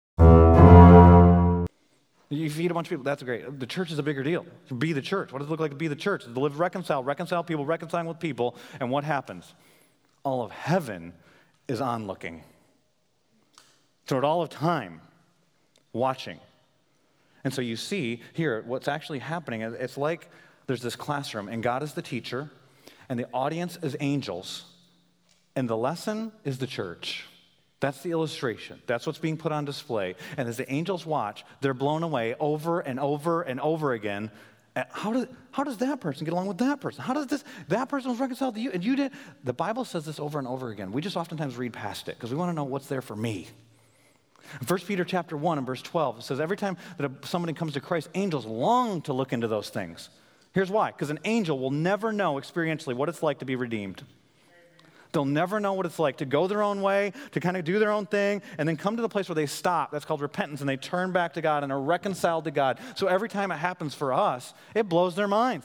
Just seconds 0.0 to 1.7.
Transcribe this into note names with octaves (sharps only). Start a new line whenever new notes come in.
E2
F2